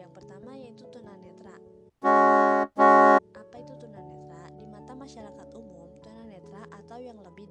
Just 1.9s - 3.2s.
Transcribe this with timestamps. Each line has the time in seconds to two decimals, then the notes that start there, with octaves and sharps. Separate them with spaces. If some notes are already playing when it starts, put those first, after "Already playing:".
2.03 G#3 C#4 F#4
2.78 G#3 C#4 F#4